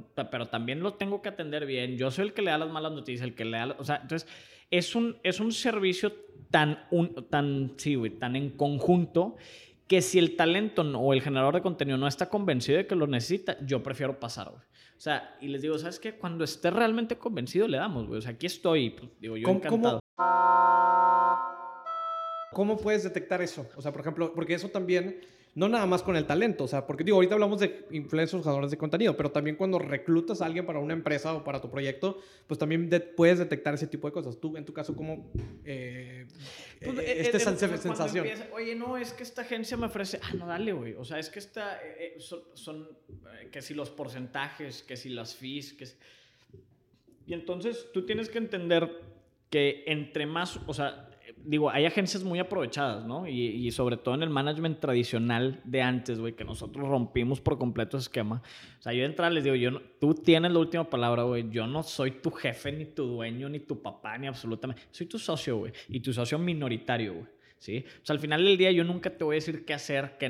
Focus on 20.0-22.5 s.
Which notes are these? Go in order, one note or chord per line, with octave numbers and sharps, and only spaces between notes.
F#3 C4 F4
E5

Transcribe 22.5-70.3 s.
¿cómo, ¿Cómo puedes detectar eso? O sea, por ejemplo, porque eso también, no nada más con el talento, o sea, porque digo, ahorita hablamos de influencers, jugadores de contenido, pero también cuando reclutas a alguien para una empresa o para tu proyecto, pues también puedes detectar ese tipo de cosas. Tú, en tu caso, ¿cómo eh, pues, eh, esta eh, sensación? Oye, no, es que esta agencia me ofrece, ah, no, dale, güey. O sea, es que esta, son, son que si los porcentajes, que si las fees, que si y entonces tú tienes que entender que entre más, o sea, digo, hay agencias muy aprovechadas, ¿no? Y, sobre todo en el management tradicional de antes, güey, que nosotros rompimos por completo ese esquema. O sea, yo de entrada les digo, yo no, tú tienes la última palabra, güey. Yo no soy tu jefe, ni tu dueño, ni tu papá, ni absolutamente. Soy tu socio, güey. Y tu socio minoritario, güey. ¿Sí? O sea, al final del día yo nunca te voy a decir qué hacer, qué